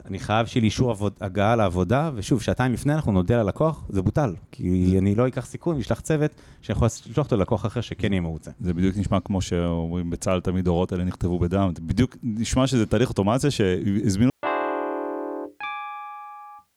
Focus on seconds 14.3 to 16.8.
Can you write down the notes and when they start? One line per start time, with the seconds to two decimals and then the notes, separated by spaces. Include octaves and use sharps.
14.43 D4 E4 F#4 G#4 C5
15.60 G#5 D6